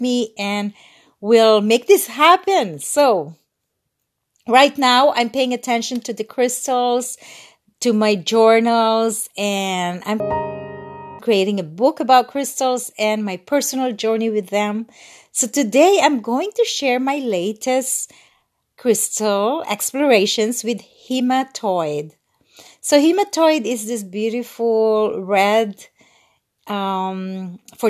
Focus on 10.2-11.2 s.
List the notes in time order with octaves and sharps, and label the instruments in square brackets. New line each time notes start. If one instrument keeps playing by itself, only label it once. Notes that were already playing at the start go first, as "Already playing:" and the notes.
Already playing: [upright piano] C#3 G3 D#5
A#5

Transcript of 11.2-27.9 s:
creating a book about crystals and my personal journey with them. So today I'm going to share my latest crystal explorations with hematoid. So hematoid is this beautiful red um, for